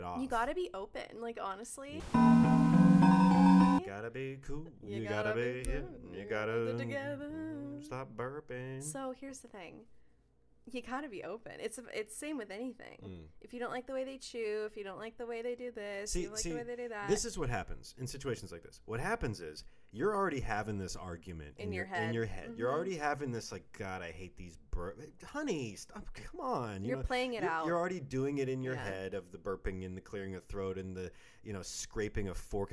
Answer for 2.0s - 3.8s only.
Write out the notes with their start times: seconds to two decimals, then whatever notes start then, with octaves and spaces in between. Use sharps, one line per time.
2.14 E3 A#3 C#4 B5
2.43 E3 A#3 C#4
2.73 F#3 C#4
3.02 F#3 C#4 A#5
3.11 B5
3.20 A#5
3.31 C#4 G#5
3.34 F#3
3.46 A#5
3.60 C#4 B5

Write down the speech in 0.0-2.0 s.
it off. You gotta be open. Like honestly,